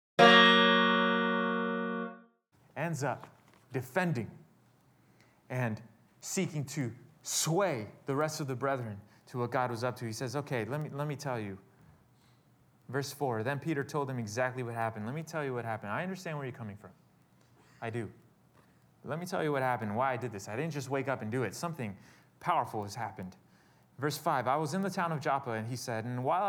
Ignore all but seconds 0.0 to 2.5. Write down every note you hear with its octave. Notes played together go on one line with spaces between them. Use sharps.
F#3 A#3